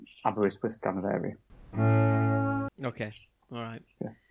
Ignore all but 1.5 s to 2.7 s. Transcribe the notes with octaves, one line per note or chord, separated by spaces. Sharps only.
A2 C#4